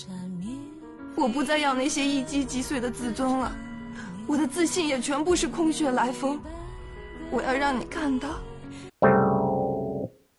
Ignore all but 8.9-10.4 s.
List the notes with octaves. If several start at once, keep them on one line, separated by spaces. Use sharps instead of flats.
C2 F#2 C#3 G3 A3 C4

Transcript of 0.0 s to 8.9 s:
我不再要那些一击即碎的自尊了，我的自信也全部是空穴来风。我要让你看到，